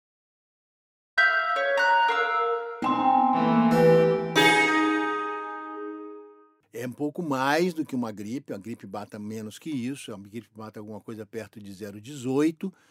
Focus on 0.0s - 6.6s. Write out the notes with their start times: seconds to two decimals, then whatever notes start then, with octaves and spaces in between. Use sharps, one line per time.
1.18 E5 F5 E6 G6
1.56 C#5
1.77 A#5 F#6
2.08 A#4 F5 E6
2.82 B3 C4 D#4 G#5 C6
3.33 E3 A3 A#3
3.71 E3 G4 A4
4.36 D#4 G#4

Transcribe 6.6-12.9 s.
É um pouco mais do que uma gripe, a gripe mata menos que isso, a gripe mata alguma coisa perto de 0,18%,